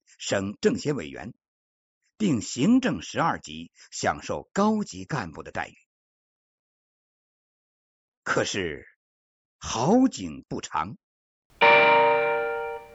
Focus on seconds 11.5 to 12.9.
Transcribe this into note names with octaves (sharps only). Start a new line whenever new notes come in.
A#4 D5 G5 A#5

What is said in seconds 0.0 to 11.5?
省政协委员，并行政十二级，享受高级干部的待遇。可是好景不长，